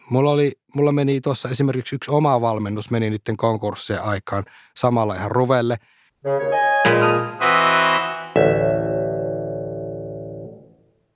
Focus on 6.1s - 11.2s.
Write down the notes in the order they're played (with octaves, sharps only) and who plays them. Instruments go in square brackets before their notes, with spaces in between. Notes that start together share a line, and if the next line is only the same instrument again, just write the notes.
[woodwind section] C#3
D#2 C#5
C#5 D#5 G#5
[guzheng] A#2 G#3 B5
[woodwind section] A5 D#6 F6
[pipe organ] E3 C4 F#4 B4 D#5 E5
[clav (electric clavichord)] A1 D2 E5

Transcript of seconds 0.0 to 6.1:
Mulla, oli, mulla meni tuossa esimerkiksi yksi oma valmennus meni nyt konkurssien aikaan samalla ihan ruvelle.